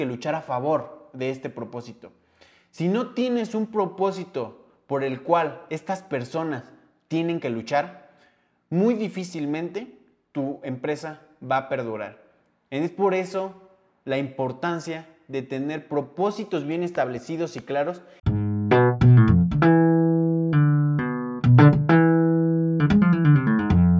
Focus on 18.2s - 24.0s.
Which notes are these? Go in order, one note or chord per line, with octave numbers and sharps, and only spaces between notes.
G#2
B2
B2
A2
F2
D3
E3
D3
B2
B2
D3
D3
E3
D3
G#3
F3
E3
D3
C3
A2
G#2
F2